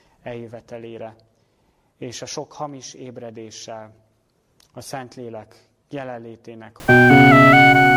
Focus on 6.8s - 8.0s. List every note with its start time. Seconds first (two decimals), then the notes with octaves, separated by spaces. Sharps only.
6.89 B2 G5
7.10 C#3 F#5
7.32 E5
7.53 F#5
7.75 F#5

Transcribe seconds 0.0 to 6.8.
eljövetelére, és a sok hamis ébredéssel, a Szentlélek jelenlétének